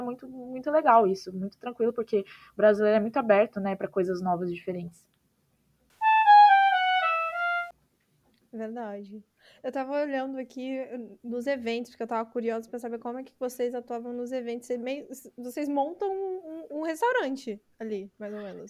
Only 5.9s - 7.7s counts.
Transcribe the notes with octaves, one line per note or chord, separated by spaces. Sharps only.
A5
G#5
G5
F#5
E5
F5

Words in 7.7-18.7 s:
Verdade. Eu tava olhando aqui eh, nos eventos, porque eu tava curiosa para saber como é que vocês atuavam nos eventos. Vocês, meio, vocês montam um, um, restaurante ali, mais ou menos.